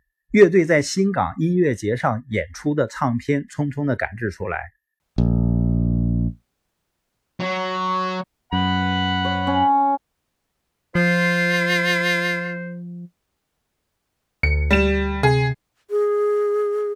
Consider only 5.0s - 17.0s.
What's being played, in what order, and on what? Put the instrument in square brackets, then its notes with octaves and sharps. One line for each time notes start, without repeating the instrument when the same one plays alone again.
[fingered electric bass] A#1
[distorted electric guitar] F#3
[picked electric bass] F#2 [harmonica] F#5 B5
[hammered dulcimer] C#5
C#4
[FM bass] F3 [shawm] F4 [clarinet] C5
[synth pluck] D2 [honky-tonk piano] C#7
[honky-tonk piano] G3 E7
[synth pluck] C3 [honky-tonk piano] G#4
[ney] G#4